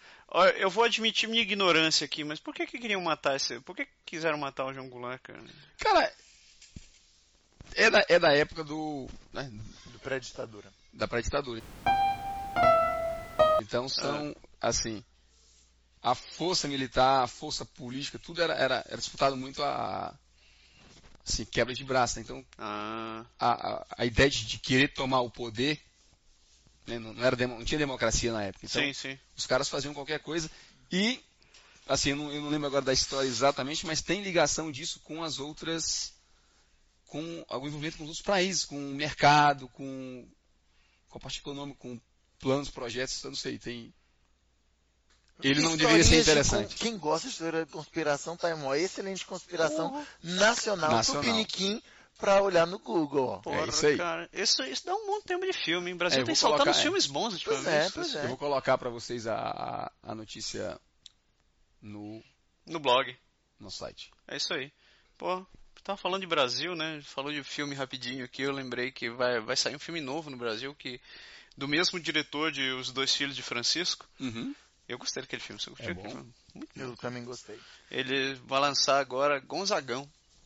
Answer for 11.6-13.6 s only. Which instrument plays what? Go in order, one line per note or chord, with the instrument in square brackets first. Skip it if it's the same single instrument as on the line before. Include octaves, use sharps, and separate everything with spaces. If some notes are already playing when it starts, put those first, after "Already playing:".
[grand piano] G5
F5
E5
D#5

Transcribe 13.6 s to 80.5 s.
Então são, assim, a força militar, a força política, tudo era, era, era disputado muito a, assim, quebra de braço. né? Então Ah, a, a, a ideia de, de querer tomar o poder, né, não, não era demo- não tinha democracia na época. Então sim, sim. os caras faziam qualquer coisa e, assim, eu não, eu não lembro agora da história exatamente, mas tem ligação disso com as outras, com algum envolvimento com os outros países, com o mercado, com, com a parte econômica, com planos, projetos, eu não sei, tem... Ele não deveria ser de interessante. con- Quem gosta de história de conspiração tá em uma excelente conspiração nacional, Nacional. Tupiniquim, pra olhar no Google. ó. Porra, isso aí. cara. Isso, isso dá um monte de tempo de filme, hein? O Brasil É, tem soltado colocar, uns é. filmes bons Pois ultimamente. é, pois é. Eu vou colocar para vocês a, a, a notícia no, No blog. no site. É isso aí. Pô, tava falando de Brasil, né? Falou de filme rapidinho aqui, eu lembrei que vai, vai sair um filme novo no Brasil que do mesmo diretor de Os Dois Filhos de Francisco. Uhum. Eu gostei daquele filme, você É bom. filme? Muito bom. Eu também gostei. Ele vai lançar agora Gonzagão.